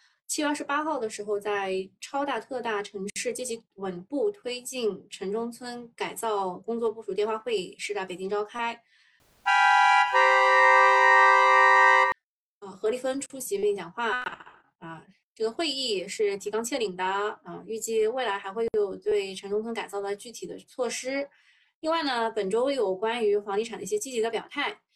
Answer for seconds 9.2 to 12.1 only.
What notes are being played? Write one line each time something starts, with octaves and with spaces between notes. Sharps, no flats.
G5 G#5 B5 F6
G4 C5 A#5 B5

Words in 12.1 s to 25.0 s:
啊，何立峰出席并讲话，啊，这个会议是提纲挈领的啊，预计未来还会有对城中村改造的具体的措施。另外呢，本周有关于房地产的一些积极的表态，